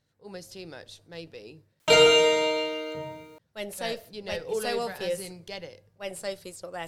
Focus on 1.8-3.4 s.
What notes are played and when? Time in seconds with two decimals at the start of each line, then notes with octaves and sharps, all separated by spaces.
1.88 D#4 A#4 F5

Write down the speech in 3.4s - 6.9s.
When But, Soph- you know, all so over obvious. it as in get it. when Sophie's not there.